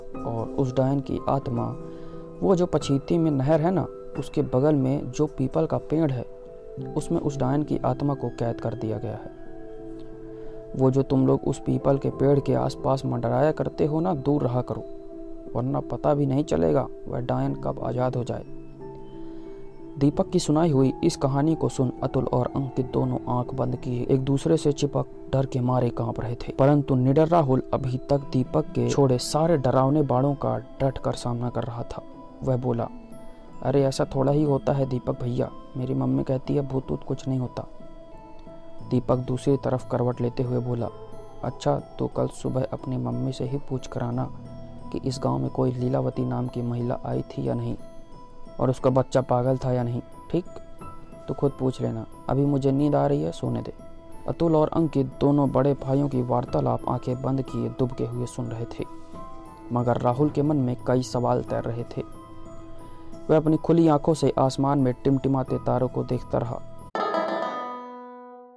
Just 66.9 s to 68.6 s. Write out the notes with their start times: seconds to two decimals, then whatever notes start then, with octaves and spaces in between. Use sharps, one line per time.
66.95 A4
67.00 G#4
67.14 E4
67.28 D4
67.42 B3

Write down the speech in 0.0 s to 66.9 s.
और उस डायन की आत्मा, वो जो पछीती में नहर है ना, उसके बगल में जो पीपल का पेड़ है, उसमें उस डायन की आत्मा को कैद कर दिया गया है। वो जो तुम लोग उस पीपल के पेड़ के आसपास मंडराया करते हो ना, दूर रहा करो, वरना पता भी नहीं चलेगा वह डायन कब आज़ाद हो जाए। दीपक की सुनाई हुई इस कहानी को सुन अतुल और अंकित दोनों आँख बंद किए। एक दूसरे से चिपक, डर के मारे काँप रहे थे। परंतु निडर राहुल अभी तक दीपक के छोड़े सारे डरावने बाणों का डट कर सामना कर रहा था। वह बोला, अरे, ऐसा थोड़ा ही होता है दीपक भैया। मेरी मम्मी कहती है भूत ऊत कुछ नहीं होता। दीपक दूसरी तरफ़ करवट लेते हुए बोला अच्छा तो कल सुबह अपनी मम्मी से ही पूछ कर आना कि इस गाँव में कोई लीलावती नाम की महिला आई थी या नहीं? और उसका बच्चा पागल था या नहीं, ठीक? तो खुद पूछ लेना, अभी मुझे नींद आ रही है, सोने दे। अतुल और अंकित दोनों बड़े भाइयों की वार्तालाप आँखें बंद किए दुबके हुए सुन रहे थे, मगर राहुल के मन में कई सवाल तैर रहे थे। वह अपनी खुली आँखों से आसमान में टिमटिमाते तारों को देखता रहा।